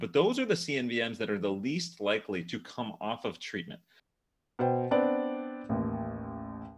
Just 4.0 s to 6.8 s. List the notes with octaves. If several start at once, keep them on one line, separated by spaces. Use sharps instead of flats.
B2 C5 G5
B3 C4 D4 D5
A1 D#2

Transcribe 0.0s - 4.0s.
But those are the CNVMs that are the least likely to come off of treatment.